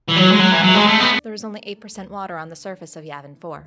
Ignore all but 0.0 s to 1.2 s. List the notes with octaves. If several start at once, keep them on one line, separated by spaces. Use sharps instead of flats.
E3
F#3
G#3
F#3
E3
F#3
G#3
A3
B3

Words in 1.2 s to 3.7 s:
There is only 8% water on the surface of Yavin 4.